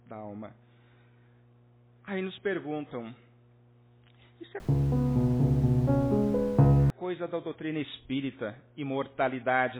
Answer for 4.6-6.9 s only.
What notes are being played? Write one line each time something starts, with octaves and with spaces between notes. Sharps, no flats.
C#2
B3
B2
C#2
B2
C#4
G#3
B4
C#2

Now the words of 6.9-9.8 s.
coisa da doutrina espírita, imortalidade